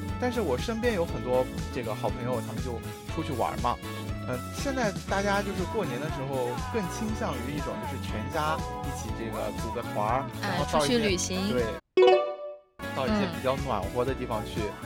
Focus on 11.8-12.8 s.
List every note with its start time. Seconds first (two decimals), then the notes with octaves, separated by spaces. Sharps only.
11.97 F#4
12.02 B4
12.07 F#4
12.12 D5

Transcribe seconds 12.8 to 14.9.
到一些比较暖和的地方去，